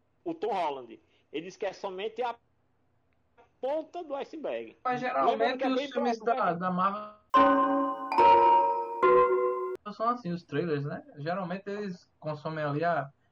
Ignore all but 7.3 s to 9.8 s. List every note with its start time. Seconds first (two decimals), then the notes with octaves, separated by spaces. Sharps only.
7.34 C#4 E4 A4 C#5 C6
8.12 A5
8.18 F4 A#4 C#5 A#5
9.03 F#4 B4